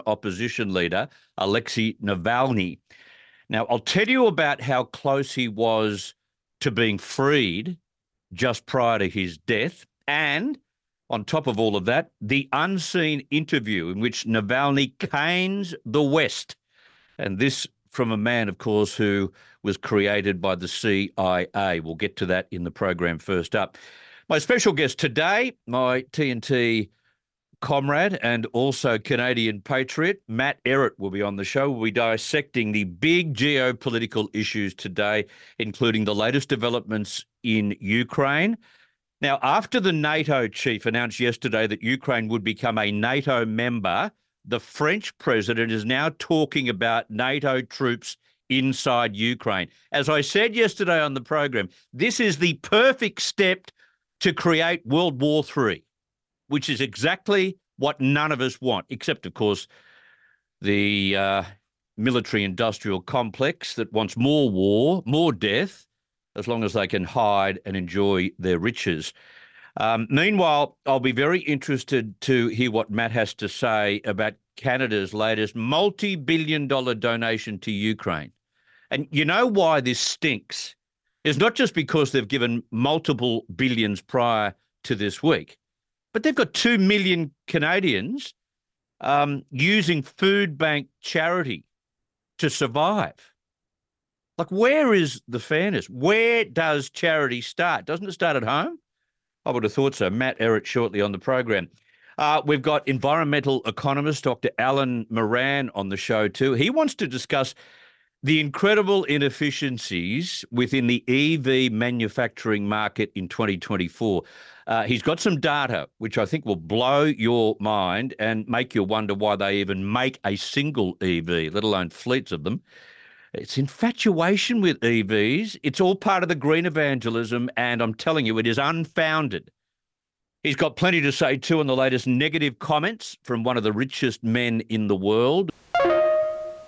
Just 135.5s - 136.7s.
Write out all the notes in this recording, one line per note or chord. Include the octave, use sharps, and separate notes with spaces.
F5
C#5
F4
D#5